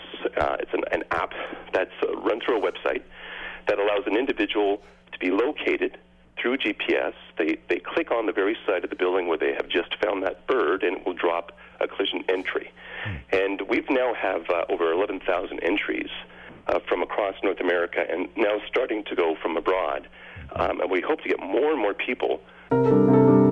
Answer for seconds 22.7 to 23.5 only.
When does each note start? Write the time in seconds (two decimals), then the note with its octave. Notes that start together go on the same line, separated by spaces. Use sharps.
22.71 C3 A#4
22.86 G3 D4 A4
23.08 C3
23.13 A4
23.27 G3 D4